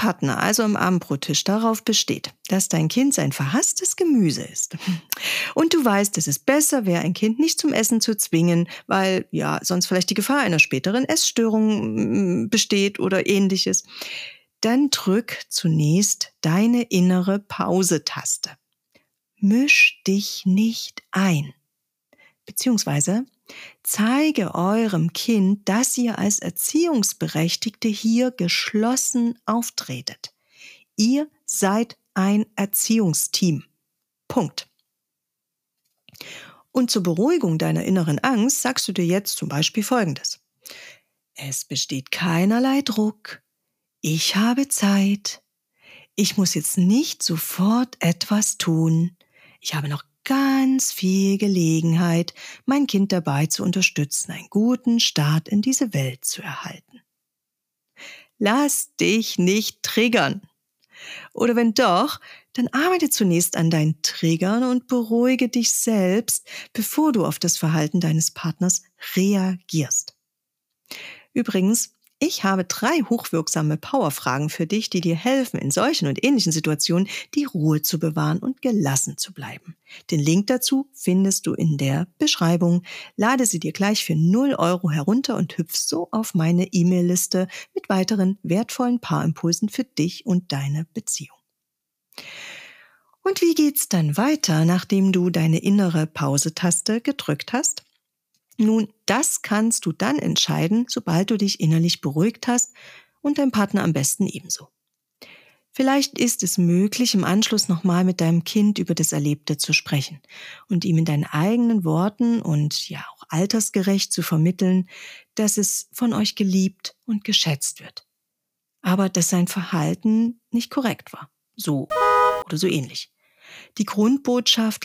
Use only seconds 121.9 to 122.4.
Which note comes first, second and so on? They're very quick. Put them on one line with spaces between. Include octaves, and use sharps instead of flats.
D#5 B4 G#4